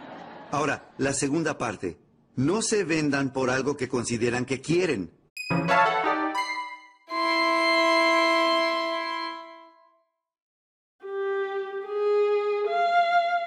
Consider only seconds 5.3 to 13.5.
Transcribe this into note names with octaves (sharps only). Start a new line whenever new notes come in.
D#7
C#3 E3 F3
B4 C#5 E5 F5 A5
A4 F#5
D#4 G4 D5
B5 C7
E4 C6
G4
G#4
F5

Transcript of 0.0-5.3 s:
Ahora, la segunda parte. No se vendan por algo que consideran que quieren.